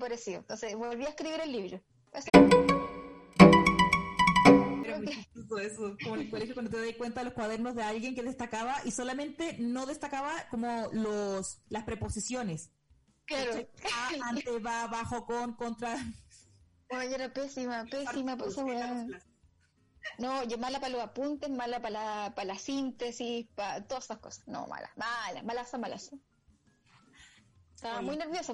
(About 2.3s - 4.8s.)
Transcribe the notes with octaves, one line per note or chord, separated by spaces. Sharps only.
C#2 C#3 G3 D4 B4
B4
C#5
G2 E3 G3 C#5
B5
C#6
B5
C#6
B5
C#6
B5
C#3 G3 B3 C#6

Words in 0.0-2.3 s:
parecido. Entonces, volví a escribir el libro. Eso